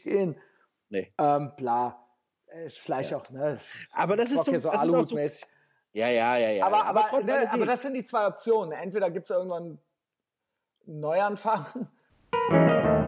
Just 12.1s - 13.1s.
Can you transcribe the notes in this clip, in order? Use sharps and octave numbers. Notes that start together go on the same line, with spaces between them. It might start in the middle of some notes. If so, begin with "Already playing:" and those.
A#4 B4
E3 F#3 G#3 C#4 D#4
A#3 D#5 F5
D#2 D#3 A3